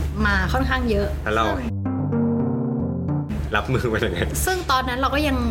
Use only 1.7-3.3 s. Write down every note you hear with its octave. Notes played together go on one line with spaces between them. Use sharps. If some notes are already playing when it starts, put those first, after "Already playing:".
Already playing: G2
C4
D3
A#3
C3
F2
D3